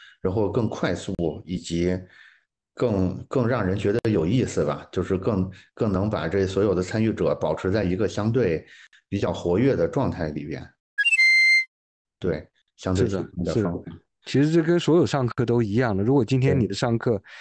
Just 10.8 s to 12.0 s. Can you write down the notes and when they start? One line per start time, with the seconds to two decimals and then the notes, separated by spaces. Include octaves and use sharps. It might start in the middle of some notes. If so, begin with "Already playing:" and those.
10.98 G#6
11.05 F7
11.11 E7
11.17 C7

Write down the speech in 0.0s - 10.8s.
然后更快速，以及更更让人觉得有意思吧。就是更更能把这所有的参与者保持在一个相对比较活跃的状态里边。